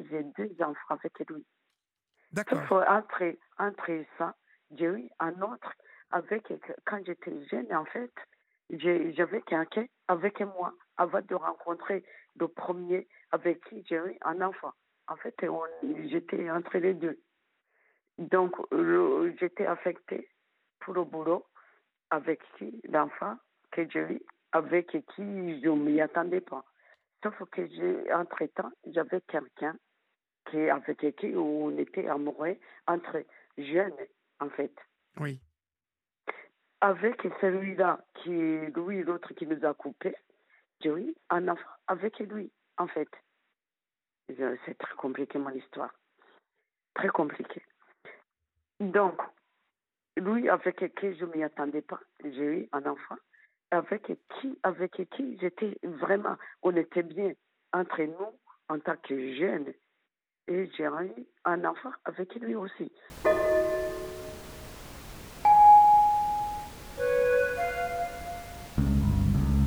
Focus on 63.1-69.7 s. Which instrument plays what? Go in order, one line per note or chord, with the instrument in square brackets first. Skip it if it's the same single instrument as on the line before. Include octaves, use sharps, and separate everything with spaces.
[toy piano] E4 F#4 A4 D#5
[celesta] G#5
[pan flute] B4 [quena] C#5
[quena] F5
[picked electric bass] C#2
G1
C#2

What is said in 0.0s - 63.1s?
j'ai deux enfants avec lui. D'accord. Sauf entre, entre ça, j'ai eu un autre avec, quand j'étais jeune, en fait, j'avais quelqu'un avec moi avant de rencontrer le premier avec qui j'ai eu un enfant. En fait, j'étais entre les deux. Donc, j'étais affectée pour le boulot avec qui, l'enfant que j'ai eu, avec qui je ne m'y attendais pas. Sauf que j'ai, entre-temps, j'avais quelqu'un qui, avec qui on était amoureux entre jeunes, en fait. Oui. Avec celui-là, qui lui, l'autre qui nous a coupés, j'ai eu un enfant avec lui, en fait. Je- C'est très compliqué, mon histoire. Très compliqué. Donc, lui, avec qui je ne m'y attendais pas, j'ai eu un enfant. Avec qui, avec qui j'étais vraiment, on était bien entre nous en tant que jeunes. Et j'ai eu un enfant avec lui aussi.